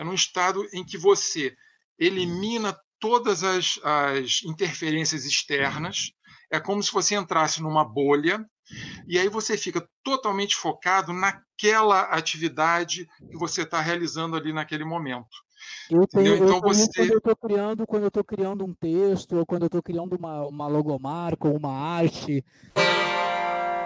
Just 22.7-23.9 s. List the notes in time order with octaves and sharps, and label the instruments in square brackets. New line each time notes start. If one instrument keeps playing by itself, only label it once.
[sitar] F3 G3 A#3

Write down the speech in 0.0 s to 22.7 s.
num estado em que você elimina todas as, as interferências externas, é como se você entrasse numa bolha, e aí você fica totalmente focado naquela atividade que você está realizando ali naquele momento. Eu tenho, então eu você... quando eu estou criando, quando eu estou criando um texto, ou quando eu estou criando uma, uma logomarca ou uma arte,